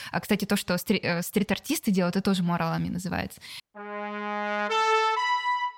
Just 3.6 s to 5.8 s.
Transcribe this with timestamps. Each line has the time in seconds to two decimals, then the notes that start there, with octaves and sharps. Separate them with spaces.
3.76 G#3
4.69 A4
5.17 B5